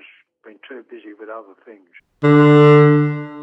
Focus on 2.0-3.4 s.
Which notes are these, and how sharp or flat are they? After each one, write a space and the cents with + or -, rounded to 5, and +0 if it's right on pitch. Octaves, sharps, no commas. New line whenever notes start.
D3 +15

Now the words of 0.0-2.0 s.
has been too busy with other things,